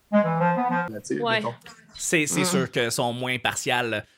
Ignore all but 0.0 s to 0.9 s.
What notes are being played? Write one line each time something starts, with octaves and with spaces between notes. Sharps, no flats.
G#3
E3
F3
B3
F3